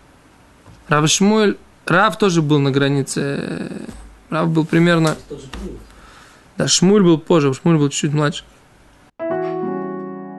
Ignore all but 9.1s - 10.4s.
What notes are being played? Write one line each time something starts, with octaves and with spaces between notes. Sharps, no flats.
E4
E3 F#4
G3 C#4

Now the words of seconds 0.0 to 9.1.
Рав Рав тоже был на границе. Рав был примерно... Да, Шмуль был позже, Шмуль был чуть-чуть младше,